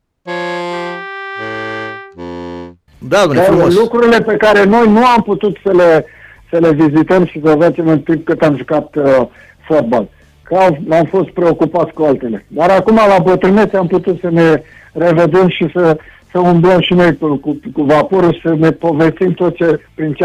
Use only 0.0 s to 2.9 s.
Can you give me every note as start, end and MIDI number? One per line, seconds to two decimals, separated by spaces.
0.28 0.98 53
0.28 0.58 73
0.72 2.16 67
1.38 1.92 45
2.15 2.69 41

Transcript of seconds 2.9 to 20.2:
Da, domnule, frumos. Lucrurile pe care noi nu am putut să le, să le vizităm și să vedem în timp cât am jucat uh, fotbal că am, am fost preocupați cu altele. Dar acum, la bătrânețe, am putut să ne revedem și să, să umblăm și noi cu, cu, cu vaporul, să ne povestim tot ce, prin ce